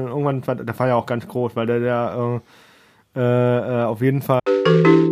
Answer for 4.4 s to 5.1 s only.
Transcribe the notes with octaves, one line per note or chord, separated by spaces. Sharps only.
D4 G4 B4
E3 F#4 A4
D4 E4 G4